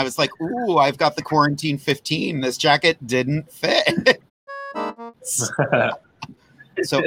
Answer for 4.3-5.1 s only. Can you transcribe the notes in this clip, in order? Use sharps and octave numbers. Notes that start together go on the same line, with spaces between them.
C#5
G#3 A#3 D4 D#4 B5 E6
A#3